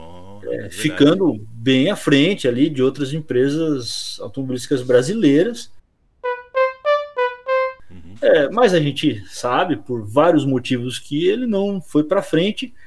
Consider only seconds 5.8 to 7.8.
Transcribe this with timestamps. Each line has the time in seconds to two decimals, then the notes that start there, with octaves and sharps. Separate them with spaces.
6.24 B4
6.55 C5
6.86 D5
7.17 B4
7.48 C5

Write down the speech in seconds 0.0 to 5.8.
Oh. é, ficando bem à frente ali de outras empresas automobilísticas brasileiras.